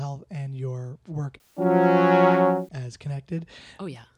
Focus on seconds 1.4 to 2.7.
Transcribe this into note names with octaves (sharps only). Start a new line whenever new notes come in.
F3 F#3 C#4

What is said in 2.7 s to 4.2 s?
as connected? oh yeah.